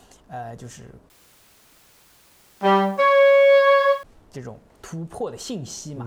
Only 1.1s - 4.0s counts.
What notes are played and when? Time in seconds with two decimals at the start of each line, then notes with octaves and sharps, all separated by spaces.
2.63 G3
2.99 C#5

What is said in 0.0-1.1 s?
呃，就是